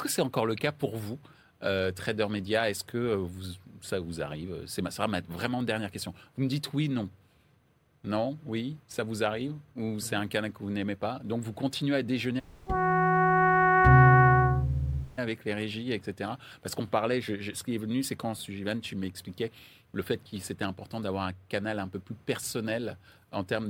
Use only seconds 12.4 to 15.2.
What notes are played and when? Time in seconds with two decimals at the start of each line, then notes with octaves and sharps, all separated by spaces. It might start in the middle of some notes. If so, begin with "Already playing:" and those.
12.69 E3 F#4
13.84 D2 C3